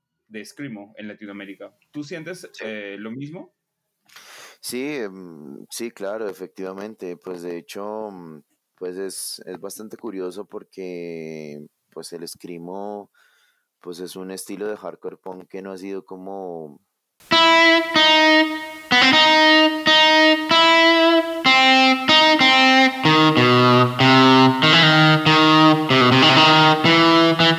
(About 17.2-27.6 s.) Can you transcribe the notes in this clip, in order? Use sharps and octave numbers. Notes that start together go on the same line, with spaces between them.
E4
D#4
B3
C4
D#4
D#4
E4
C4
D#4
C4
D#3
B2
C3
D#3
E3
D#3
D#3
C3
B2
C3
D#3
C3
D#3
E3
E3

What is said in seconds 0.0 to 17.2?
de Screamo en Latinoamérica. ¿Tú sientes eh, lo mismo? Sí, mm, sí, claro, efectivamente. Pues de hecho, mm, pues es, es bastante curioso porque pues el escrimo pues es un estilo de hardcore punk que no ha sido como,